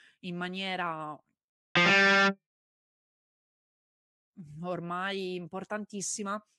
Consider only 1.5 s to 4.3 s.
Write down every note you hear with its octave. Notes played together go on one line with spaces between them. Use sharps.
F3
G3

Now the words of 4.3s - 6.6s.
ormai importantissima